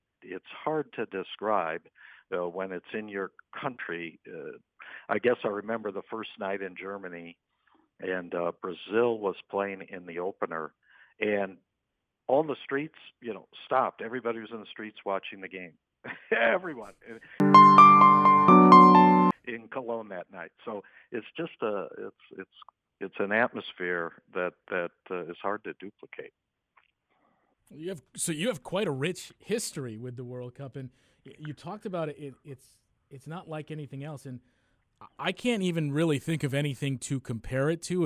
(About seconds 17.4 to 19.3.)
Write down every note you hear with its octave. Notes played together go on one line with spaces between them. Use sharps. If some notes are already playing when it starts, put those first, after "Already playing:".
Already playing: D3 G3 D4
C6
D6
C6
C6
F#3 B3 D4 D6
C6
A5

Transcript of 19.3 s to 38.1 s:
in Cologne that night. So it's just a it's it's it's an atmosphere that that uh, is hard to duplicate. You have so you have quite a rich history with the World Cup, and you talked about it. it it's it's not like anything else, and I can't even really think of anything to compare it to.